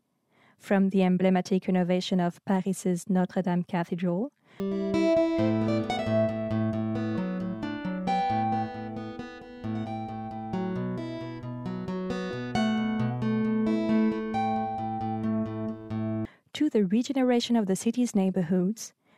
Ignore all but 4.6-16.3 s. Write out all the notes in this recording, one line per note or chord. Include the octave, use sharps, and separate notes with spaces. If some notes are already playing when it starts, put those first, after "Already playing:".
Already playing: G3
E4
E4
E4
A2 C5
B3
D5
A2
F#5
E5
A2
A2
A2
A2
B3
F#3
A2
D4
F#3
B3 G5
A2
B3
A2
B3
B3
B3
A2
F#5
A2 G5
A2
A2
F#3
B2
E4
B2
B2
F#3
F#3
B3
B2
A3 F#5
B2
B2
A3
B2
E4
A3
A3
A2 G5
A2
A2
A2
A3
A2
A2
A2